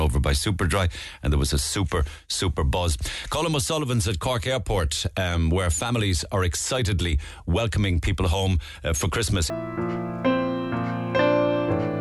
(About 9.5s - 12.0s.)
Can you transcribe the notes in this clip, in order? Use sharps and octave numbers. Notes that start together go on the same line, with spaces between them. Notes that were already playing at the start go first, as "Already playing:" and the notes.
Already playing: A#2 F3 E4 F4 E5
A#2 F3
C4 C5
A#2 F3
C5
D4 D5
A2 E3